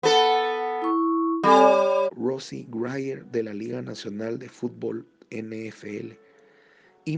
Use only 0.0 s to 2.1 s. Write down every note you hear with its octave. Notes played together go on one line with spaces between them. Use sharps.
B3 A4
E4 C#6
G3 C4 A4 G#5
C#5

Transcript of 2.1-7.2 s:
Rossi Grier de la Liga Nacional de Fútbol NFL y